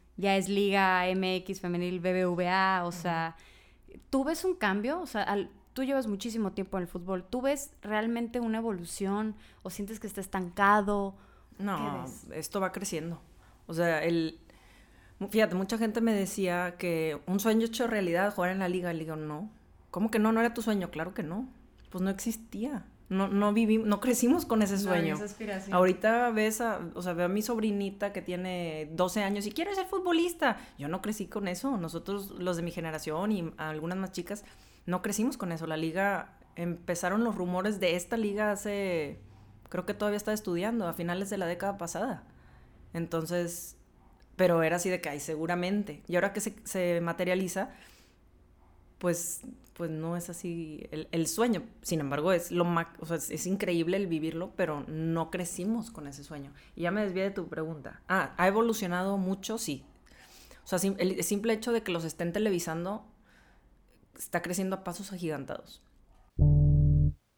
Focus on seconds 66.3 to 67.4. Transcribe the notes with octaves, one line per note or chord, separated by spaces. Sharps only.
E1 D3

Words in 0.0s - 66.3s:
ya es Liga MX Femenil BBVA, o sea, ¿tú ves un cambio? O sea, tú llevas muchísimo tiempo en el fútbol, ¿tú ves realmente una evolución o sientes que está estancado? No, esto va creciendo. O sea, el, Fíjate, mucha gente me decía que un sueño hecho realidad, jugar en la liga. Le digo, no. ¿Cómo que no? ¿No era tu sueño? Claro que no. Pues no existía. No, no vivimos, no crecimos con ese sueño. esa. Ahorita ves a, o sea, veo a mi sobrinita que tiene 12 años y quiere ser futbolista. Yo no crecí con eso. Nosotros, los de mi generación y algunas más chicas, no crecimos con eso. La liga, empezaron los rumores de esta liga hace, creo que todavía estaba estudiando, a finales de la década pasada. Entonces, pero era así de que hay seguramente. Y ahora que se, materializa, pues, pues no es así el, sueño. Sin embargo, es lo o sea, es, increíble el vivirlo, pero no crecimos con ese sueño. Y ya me desvié de tu pregunta. Ah, ¿ha evolucionado mucho? Sí. O sea, el simple hecho de que los estén televisando está creciendo a pasos agigantados.